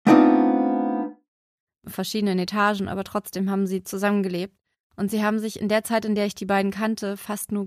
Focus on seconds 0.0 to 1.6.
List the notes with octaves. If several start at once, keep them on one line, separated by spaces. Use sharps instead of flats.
A3 B3 C4 D4 D#4 F4